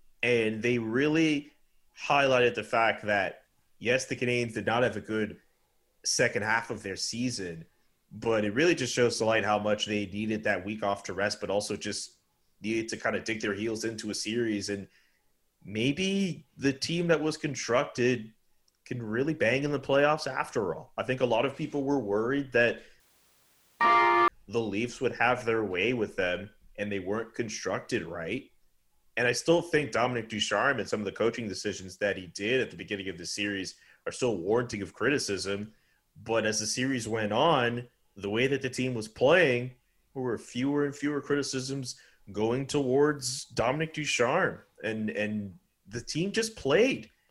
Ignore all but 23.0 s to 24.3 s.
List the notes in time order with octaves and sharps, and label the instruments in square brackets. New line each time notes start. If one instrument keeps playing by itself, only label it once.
[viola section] F4 G#4 [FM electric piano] A#5 D6